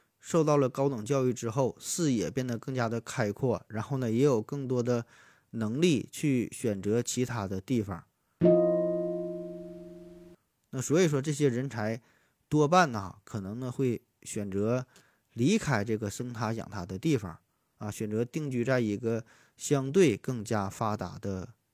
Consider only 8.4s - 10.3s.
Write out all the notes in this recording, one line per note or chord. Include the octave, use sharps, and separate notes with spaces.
F3 E4 F4 D#5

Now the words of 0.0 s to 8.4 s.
受到了高等教育之后，视野变得更加的开阔，然后呢，也有更多的能力去选择其他的地方。